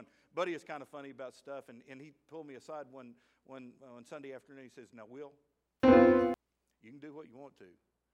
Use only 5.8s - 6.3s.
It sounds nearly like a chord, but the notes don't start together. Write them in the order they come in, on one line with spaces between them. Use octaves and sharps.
C4 B3 F4